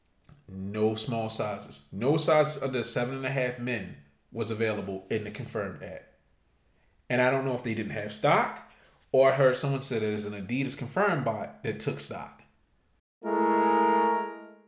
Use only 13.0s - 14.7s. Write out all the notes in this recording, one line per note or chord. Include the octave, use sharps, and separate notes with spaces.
G#3 A3 E4 A#4